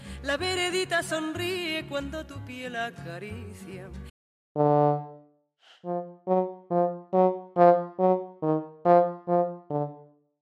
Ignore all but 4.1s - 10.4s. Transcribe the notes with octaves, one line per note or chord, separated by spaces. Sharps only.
D3
F3
F#3
F3
F#3
F3
F#3
D#3
F3
F3
D3